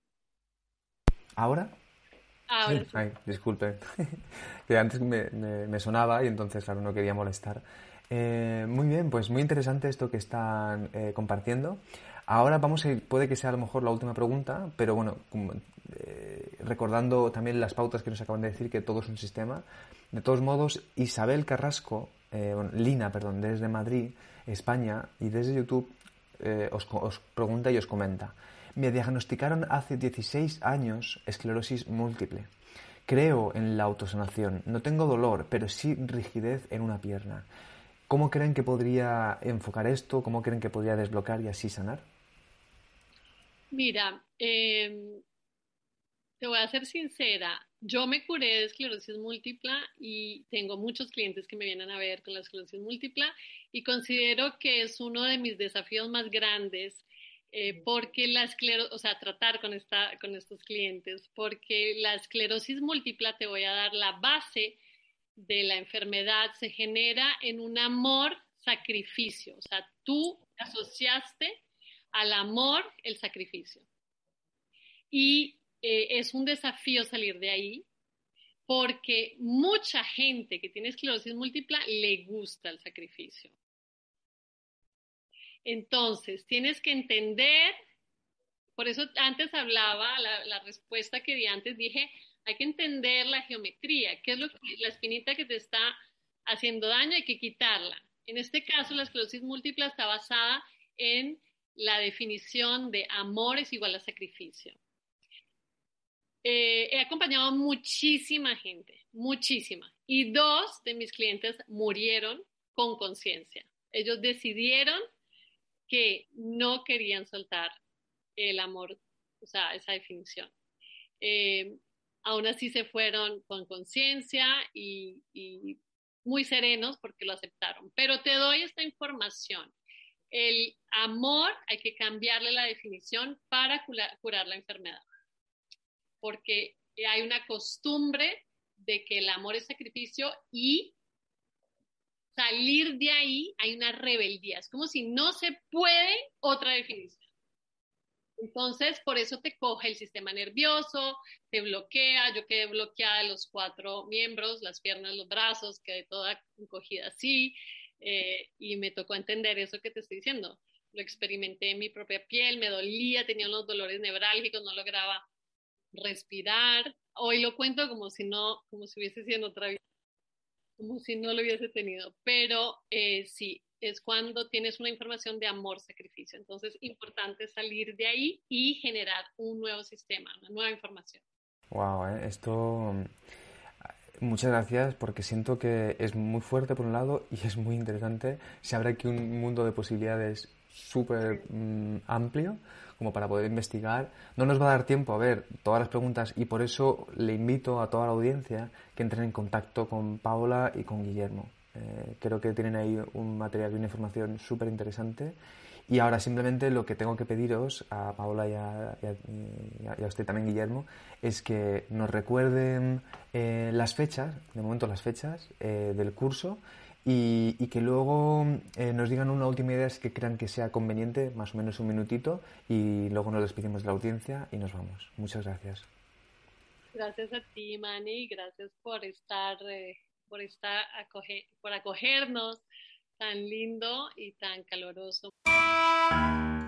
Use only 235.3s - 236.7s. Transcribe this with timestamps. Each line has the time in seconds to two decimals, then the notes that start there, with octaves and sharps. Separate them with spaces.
235.47 E4 B5 D6
236.11 D#2 F6 G#6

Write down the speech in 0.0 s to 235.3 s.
¿Ahora? Ahora sí. Ay, disculpe, que antes me, sonaba y entonces, claro, no quería molestar. Eh, muy bien, pues muy interesante esto que están eh, compartiendo. Ahora vamos a ir, puede que sea a lo mejor la última pregunta, pero bueno, eh, recordando también las pautas que nos acaban de decir que todo es un sistema. De todos modos, Isabel Carrasco, eh, Lina, perdón, desde Madrid, España, y desde YouTube eh, os, os pregunta y os comenta. Me diagnosticaron hace 16 años esclerosis múltiple. Creo en la autosanación. No tengo dolor, pero sí rigidez en una pierna. ¿Cómo creen que podría enfocar esto? ¿Cómo creen que podría desbloquear y así sanar? Mira, em, te voy a ser sincera. Yo me curé de esclerosis múltiple y tengo muchos clientes que me vienen a ver con la esclerosis múltiple y considero que es uno de mis desafíos más grandes eh, porque la esclerosis, o sea, tratar con, esta, con estos clientes, porque la esclerosis múltiple, te voy a dar la base de la enfermedad, se genera en un amor-sacrificio. O sea, tú asociaste al amor el sacrificio. Y eh, es un desafío salir de ahí porque mucha gente que tiene esclerosis múltiple le gusta el sacrificio. Entonces, tienes que entender, por eso antes hablaba, la, respuesta que di antes, dije, hay que entender la geometría, qué es lo que, la espinita que te está haciendo daño, hay que quitarla. En este caso, la esclerosis múltiple está basada en la definición de amor es igual a sacrificio. Eh, he acompañado muchísima gente, muchísima. Y dos de mis clientes murieron con conciencia. Ellos decidieron que no querían soltar el amor, o sea, esa definición. Eh, aún así se fueron con conciencia y, muy serenos porque lo aceptaron. Pero te doy esta información. El amor hay que cambiarle la definición para curar la enfermedad, porque hay una costumbre de que el amor es sacrificio y salir de ahí hay una rebeldía. Es como si no se puede otra definición. Entonces, por eso te coge el sistema nervioso, te bloquea. Yo quedé bloqueada los cuatro miembros, las piernas, los brazos, quedé toda encogida así. Eh, y me tocó entender eso que te estoy diciendo. Lo experimenté en mi propia piel, me dolía, tenía unos dolores nevrálgicos, no lograba respirar. Hoy lo cuento como si no, como si hubiese sido otra vida, como si no lo hubiese tenido. Pero eh, sí, es cuando tienes una información de amor-sacrificio. Entonces, importante salir de ahí y generar un nuevo sistema, una nueva información. Wow, ¿eh? esto. Muchas gracias porque siento que es muy fuerte por un lado y es muy interesante. Se abre aquí un mundo de posibilidades súper mm, amplio como para poder investigar. No nos va a dar tiempo a ver todas las preguntas y por eso le invito a toda la audiencia que entren en contacto con Paola y con Guillermo. Eh, creo que tienen ahí un material y una información súper interesante. Y ahora simplemente lo que tengo que pediros a Paola y a, usted también, Guillermo, es que nos recuerden eh, las fechas, de momento las fechas eh, del curso, y, que luego nos digan una última idea si que crean que sea conveniente, más o menos un minutito, y luego nos despedimos de la audiencia y nos vamos. Muchas gracias. Gracias a ti, Manny, gracias por estar por, estar por acogernos tan lindo y tan caloroso.